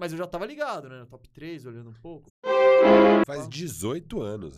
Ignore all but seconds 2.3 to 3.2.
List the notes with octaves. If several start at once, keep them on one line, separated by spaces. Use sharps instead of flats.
G4 C5
G#3 C#4 E4 F4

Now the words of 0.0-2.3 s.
mas eu já tava ligado, né? No top 3, olhando um pouco.